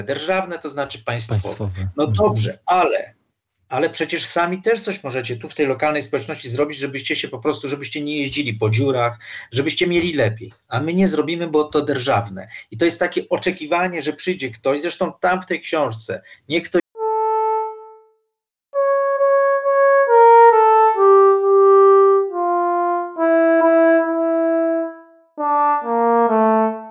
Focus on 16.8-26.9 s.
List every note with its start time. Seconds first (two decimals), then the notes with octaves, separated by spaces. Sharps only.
16.98 A4
18.75 C#5
19.19 C#5
19.64 C#5
20.09 A#4
20.52 A4
20.97 G4
21.42 G4
22.30 F4
23.19 E4
23.62 E4
24.07 E4
25.40 D4
25.84 A#3
26.28 A3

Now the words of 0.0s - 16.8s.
Derżawne to znaczy państwowe. państwowe. No mhm. dobrze, ale, ale przecież sami też coś możecie tu w tej lokalnej społeczności zrobić, żebyście się po prostu, żebyście nie jeździli po dziurach, żebyście mieli lepiej. A my nie zrobimy, bo to derżawne. I to jest takie oczekiwanie, że przyjdzie ktoś, zresztą tam w tej książce, nie kto